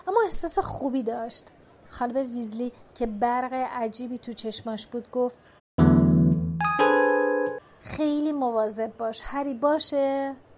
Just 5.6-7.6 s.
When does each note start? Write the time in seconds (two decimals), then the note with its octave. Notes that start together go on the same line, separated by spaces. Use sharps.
5.78 E2 D3 E3 F#3 A3 B3
6.61 G#5 D#6
6.79 D4 G#4 A4 B4 C5 G#5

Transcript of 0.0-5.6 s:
اما احساس خوبی داشت. خانم ویزلی که برق عجیبی تو چشماش بود گفت